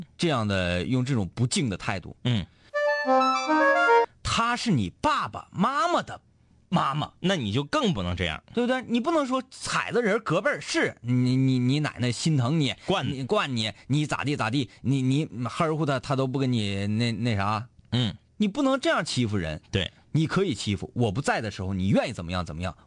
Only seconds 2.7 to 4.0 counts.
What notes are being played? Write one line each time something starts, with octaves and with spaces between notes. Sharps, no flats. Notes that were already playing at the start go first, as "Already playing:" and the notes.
D5
A5
C4
E6
D6
D#4
C#5
F5
A#4